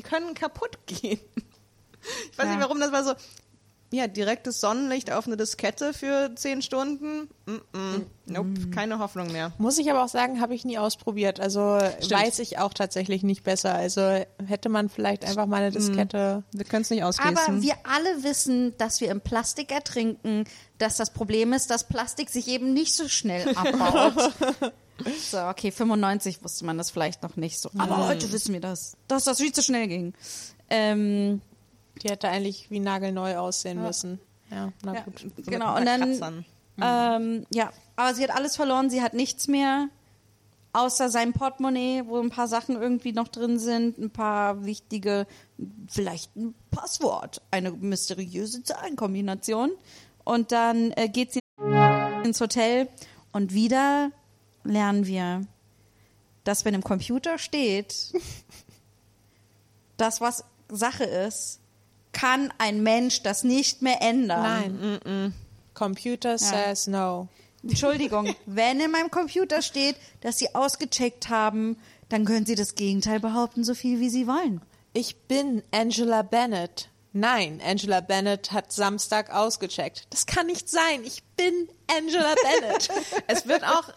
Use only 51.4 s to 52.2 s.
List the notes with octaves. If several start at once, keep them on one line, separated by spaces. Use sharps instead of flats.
C#3 G#3 G#4